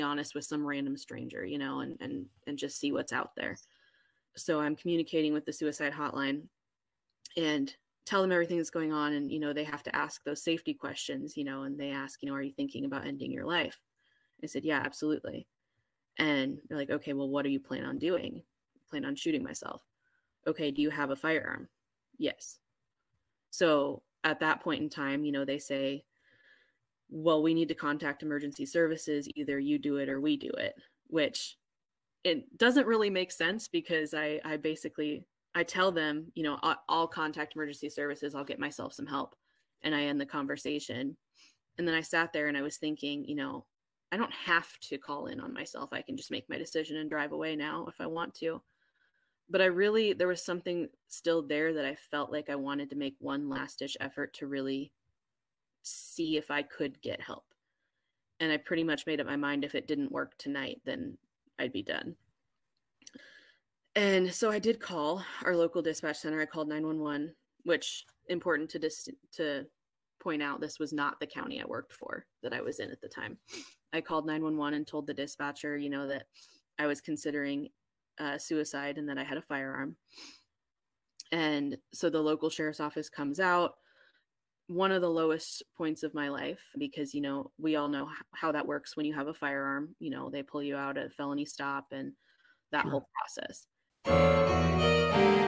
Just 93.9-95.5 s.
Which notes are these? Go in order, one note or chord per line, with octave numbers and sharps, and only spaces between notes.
E2 D3 F3 C#5
E2 F#4
A#4 D5 D#5
D3 G#3 A#3 G4 A4